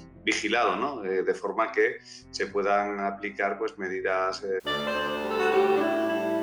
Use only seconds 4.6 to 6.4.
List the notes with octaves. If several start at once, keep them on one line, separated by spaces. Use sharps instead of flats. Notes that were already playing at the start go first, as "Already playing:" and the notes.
D2 D5
C5
D2
G3
A4
F#4
A2 G4
D4
A2 E4
G3 E4